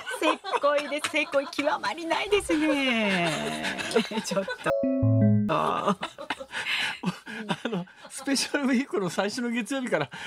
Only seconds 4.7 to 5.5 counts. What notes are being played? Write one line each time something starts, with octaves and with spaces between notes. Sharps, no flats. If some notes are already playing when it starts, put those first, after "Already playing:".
Already playing: C#5 E5
C4
A2
G#3